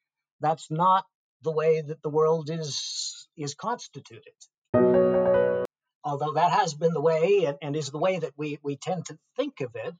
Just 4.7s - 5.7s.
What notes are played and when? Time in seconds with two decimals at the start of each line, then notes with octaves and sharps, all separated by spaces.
4.74 B2 F#3 D#5
4.94 C#5
5.14 C#5
5.25 C#5
5.34 B4